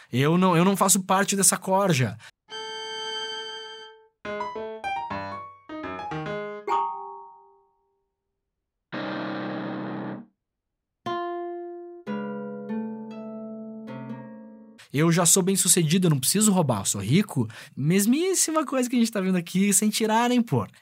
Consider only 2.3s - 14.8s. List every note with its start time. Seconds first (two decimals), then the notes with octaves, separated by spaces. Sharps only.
2.51 A4 G6
4.25 G#3
4.40 B5
4.55 A3
4.84 G5
4.96 A#5
5.10 G2
5.32 C#6
5.69 D#4
5.83 F#2
5.99 G#5
6.11 D#3
6.26 G#3
6.67 G4 G5 G#5 A#5 C#6 D#6
8.94 C3 G3 A#3 C#4 D#4 C5
11.06 F4
12.06 C#3 G#3 D4 B4 F6
12.69 A3
13.11 E5
13.87 C3 C#4
14.09 A#3